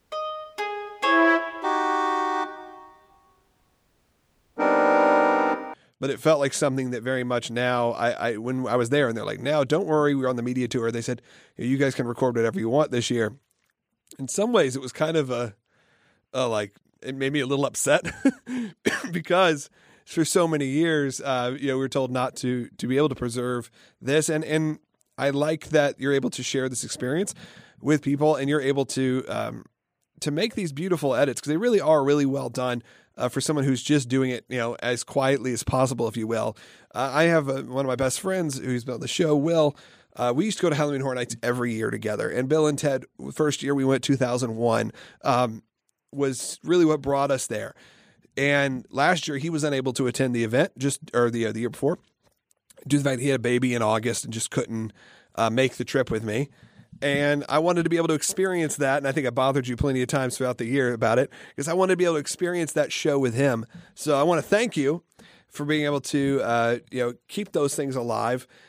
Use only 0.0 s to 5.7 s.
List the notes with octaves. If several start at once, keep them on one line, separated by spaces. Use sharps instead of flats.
D#5
G#4
E4 G#4 C5 C#5
D#4 F#4 G4
G3 B3 C4 D4 D#4 A#4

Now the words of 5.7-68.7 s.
but it felt like something that very much now I, I when I was there and they're like, now don't worry, we're on the media tour. They said, you guys can record whatever you want this year. In some ways, it was kind of a, a like, it made me a little upset because for so many years, uh, you know, we were told not to, to be able to preserve this. And, and I like that you're able to share this experience with people and you're able to, um, to make these beautiful edits because they really are really well done uh, for someone who's just doing it, you know, as quietly as possible, if you will. Uh, I have a, one of my best friends who's been on the show, Will. Uh, we used to go to Halloween Horror Nights every year together, and Bill and Ted, first year we went 2001, um, was really what brought us there. And last year he was unable to attend the event, just or the uh, the year before, due to the fact that he had a baby in August and just couldn't uh, make the trip with me. And I wanted to be able to experience that. And I think I bothered you plenty of times throughout the year about it because I wanted to be able to experience that show with him. So I want to thank you for being able to, uh, you know, keep those things alive